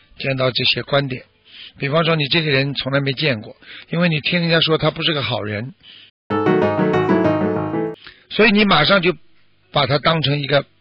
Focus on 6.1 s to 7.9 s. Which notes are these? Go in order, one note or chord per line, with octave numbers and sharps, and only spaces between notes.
G#2 A4
D#3 F#3 A3 F#4
G#2 D#4
D#3 F#3 A3
G#1 F#4
G#2 F#3 A3 E4
G#1 D#4
G#2 F#3 A3
G#1
E3 A3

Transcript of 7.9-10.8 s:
所以你马上就把他当成一个